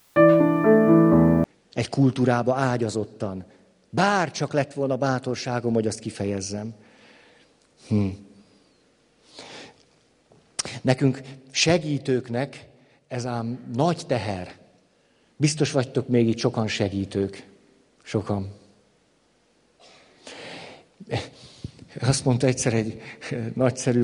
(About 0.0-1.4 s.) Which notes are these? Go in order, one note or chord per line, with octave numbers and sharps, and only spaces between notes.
E3 D5
D4
A3
E3
E2